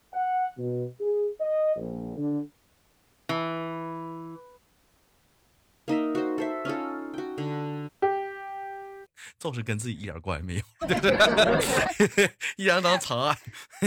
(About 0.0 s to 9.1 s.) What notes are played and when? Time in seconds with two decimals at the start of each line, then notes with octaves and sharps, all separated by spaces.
0.13 F#5
0.57 B2
1.01 G#4
1.40 D#5
1.76 A#1
2.16 D3
3.29 E3
5.88 A#3 D#4 D#5 E5
6.15 F#4 C5
6.38 A4 C5 E5
6.65 C#4 D#4 F4 A4
7.14 F#4 G5
7.38 D3
8.02 G4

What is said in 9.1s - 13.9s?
就是跟自己一点关系没有，一张张长按，